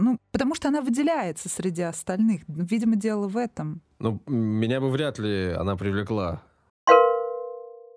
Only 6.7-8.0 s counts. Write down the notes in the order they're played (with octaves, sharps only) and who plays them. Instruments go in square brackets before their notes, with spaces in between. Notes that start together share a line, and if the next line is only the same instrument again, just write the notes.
[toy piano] A#4 B4 F5 C6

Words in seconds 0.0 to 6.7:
Ну, потому что она выделяется среди остальных. Видимо, дело в этом. Ну, меня бы вряд ли она привлекла,